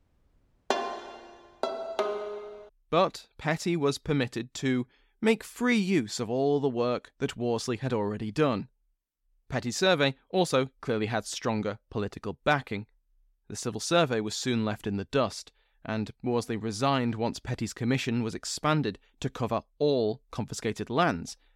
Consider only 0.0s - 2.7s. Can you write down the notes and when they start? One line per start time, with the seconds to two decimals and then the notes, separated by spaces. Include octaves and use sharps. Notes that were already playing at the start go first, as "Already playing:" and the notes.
0.70 F4
1.63 E5
1.99 G#3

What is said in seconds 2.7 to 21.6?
but Petty was permitted to make free use of all the work that Worsley had already done. Petty's survey also clearly had stronger political backing. The civil survey was soon left in the dust, and Worsley resigned once Petty's commission was expanded to cover all confiscated lands,